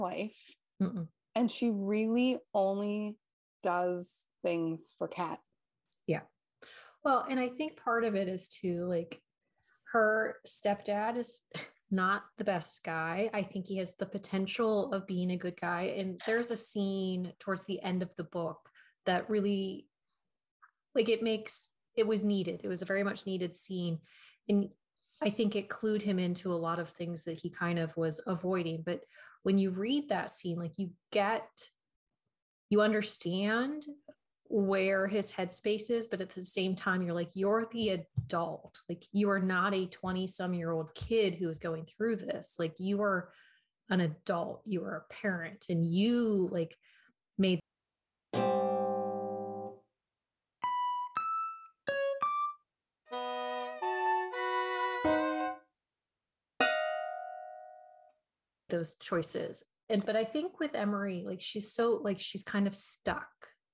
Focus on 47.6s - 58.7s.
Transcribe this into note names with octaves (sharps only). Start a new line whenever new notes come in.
G#2 G3 C4
B5
E6
C#5
D6
B3 D#5
F#4 A5
F#4 B4 B5
D#4 C5 F#5
D#5 F5 F#5 D#6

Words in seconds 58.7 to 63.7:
those choices. And, but I think with Emery, like, she's so, like, she's kind of stuck